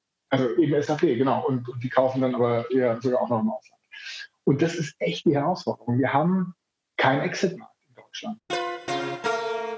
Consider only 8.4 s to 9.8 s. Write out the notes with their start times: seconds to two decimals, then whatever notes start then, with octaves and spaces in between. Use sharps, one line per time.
8.50 F4 B4
8.88 C3 F4
9.24 A3 A#3 A#4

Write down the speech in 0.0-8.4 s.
Also eben SAP, genau. Und, und die kaufen dann aber eher sogar auch noch im Ausland. Und das ist echt die Herausforderung. Wir haben keinen Exit-Markt in Deutschland.